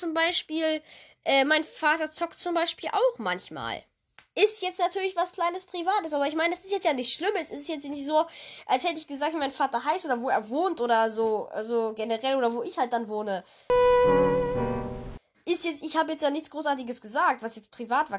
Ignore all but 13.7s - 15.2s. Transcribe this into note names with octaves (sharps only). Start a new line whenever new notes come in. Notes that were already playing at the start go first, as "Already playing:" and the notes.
Already playing: B4
D3 F#3 C#4
B2 G3 A#3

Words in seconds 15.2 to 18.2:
Ist jetzt, ich habe jetzt ja nichts Großartiges gesagt, was jetzt privat war.